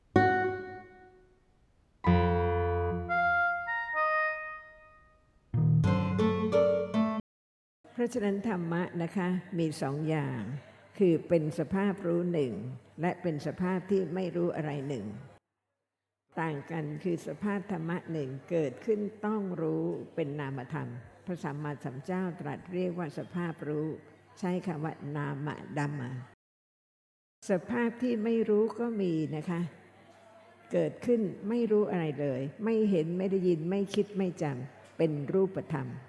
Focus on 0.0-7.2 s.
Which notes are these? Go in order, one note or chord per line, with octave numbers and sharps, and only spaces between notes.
F#4
F2 B5
F5
A#5
D#5
A#2 D#3
G2 D3 F#3 C5
A3 A4
A4 A#4 D5
A3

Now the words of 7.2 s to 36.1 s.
เพราะฉะนั้นธรรมะนะคะมีสองอย่างคือเป็นสภาพรู้หนึ่งและเป็นสภาพที่ไม่รู้อะไรหนึ่งต่างกันคือสภาพธรรมะหนึ่งเกิดขึ้นต้องรู้เป็นนามธรรมพระสัมมาสัมพุทธเจ้าตรัสเรียกว่าสภาพรู้ใช้คำว่านามดัมมาสภาพที่ไม่รู้ก็มีนะคะเกิดขึ้นไม่รู้อะไรเลย ไม่เห็นไม่ได้ยินไม่คิดไม่จำเป็นรูปธรรม